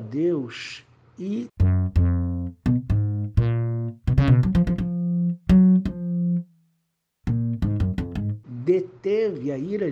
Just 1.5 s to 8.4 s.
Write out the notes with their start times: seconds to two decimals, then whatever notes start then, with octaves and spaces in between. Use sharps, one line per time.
1.60 F#2
1.96 F2
2.66 B2
2.90 G#2
3.37 A#2
4.07 B2
4.18 C#3
4.28 B2
4.43 F#3
4.55 F3
4.67 F3
4.78 F3
5.49 F#3
5.85 F3
7.27 A#2
7.62 G#2
7.80 F#2
7.98 F2
8.15 G#2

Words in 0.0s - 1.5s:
Deus e